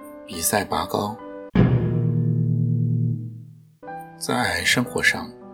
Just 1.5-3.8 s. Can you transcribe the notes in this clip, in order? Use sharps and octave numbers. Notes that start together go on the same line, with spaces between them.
A#2 D#3 E3 G#3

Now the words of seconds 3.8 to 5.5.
在生活上